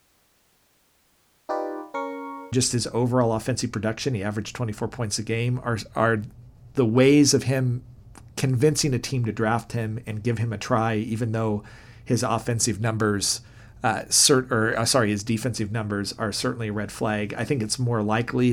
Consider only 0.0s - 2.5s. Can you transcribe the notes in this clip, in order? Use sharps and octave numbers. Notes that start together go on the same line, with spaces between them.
D#4 F4 G4 B4 D5
C#4 A#4 C#6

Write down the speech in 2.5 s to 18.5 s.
just his overall offensive production, he averaged 24 points a game, are are the ways of him convincing a team to draft him and give him a try, even though his offensive numbers, uh, cert, or uh, sorry, his defensive numbers are certainly a red flag. I think it's more likely